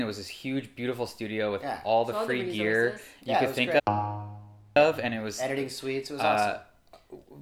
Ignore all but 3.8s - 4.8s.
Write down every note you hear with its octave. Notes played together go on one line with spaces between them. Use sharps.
G#2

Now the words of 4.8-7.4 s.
of, and it was editing suites. It was uh, awesome.